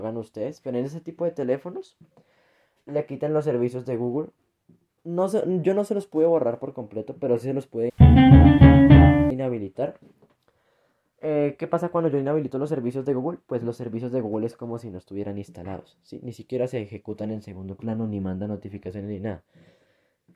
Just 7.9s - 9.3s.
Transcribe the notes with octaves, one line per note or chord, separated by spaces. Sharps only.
D#2 C#3 B3
C4
D#2 C#3 C#4
D4
D#2 C#3 C#4
D#2 C#3 D4